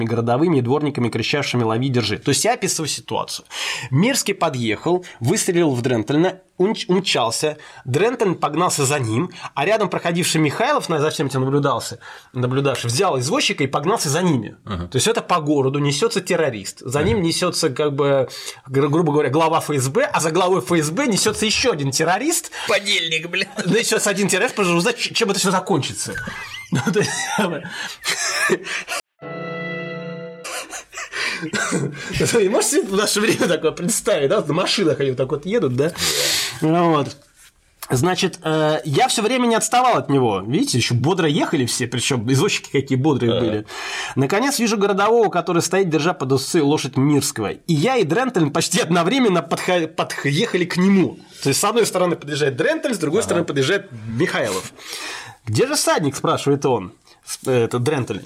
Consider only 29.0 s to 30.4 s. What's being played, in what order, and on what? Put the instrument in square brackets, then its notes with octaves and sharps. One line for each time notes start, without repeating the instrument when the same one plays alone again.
[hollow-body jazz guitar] D3 D#3 G#3 [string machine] F3 F6 B6 [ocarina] B4 [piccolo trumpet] E5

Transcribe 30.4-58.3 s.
Вы можете себе в наше время такое представить, да? На машинах они вот так вот едут, да? Ну, Вот. Значит, э, я все время не отставал от него. Видите, еще бодро ехали все, причем извозчики какие бодрые были. Наконец вижу городового, который стоит, держа под усы лошадь Мирского. И я и Дрентель почти одновременно подха- подъехали к нему. То есть, с одной стороны подъезжает Дрентель, с другой стороны подъезжает Михайлов. «Где же всадник?»– спрашивает он. Э, Это Дрентель.